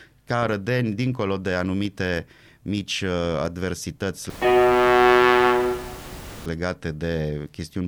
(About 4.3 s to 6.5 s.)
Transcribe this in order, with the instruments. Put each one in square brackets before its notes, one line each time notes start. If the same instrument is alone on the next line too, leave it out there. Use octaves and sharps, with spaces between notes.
[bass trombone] B2 [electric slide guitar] F#4 D#5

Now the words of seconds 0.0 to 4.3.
ca rădeni, dincolo de anumite mici uh, adversități